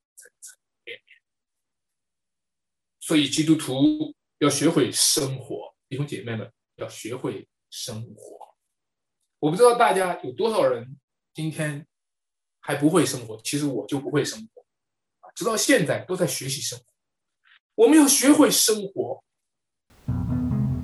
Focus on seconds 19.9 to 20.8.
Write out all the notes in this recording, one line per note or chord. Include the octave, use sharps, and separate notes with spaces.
A1 F2 B2
D#2 B2 B3
D#1 C3 G#3
E1 B2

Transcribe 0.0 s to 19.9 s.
层层面面。所以，基督徒要学会生活，弟兄姐妹们要学会。生活，我不知道大家有多少人今天还不会生活。其实我就不会生活，直到现在都在学习生活。我们要学会生活，